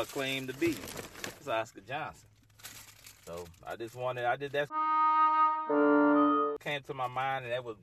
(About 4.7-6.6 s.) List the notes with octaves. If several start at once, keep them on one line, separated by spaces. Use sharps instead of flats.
D#4
D3 A#3
D#5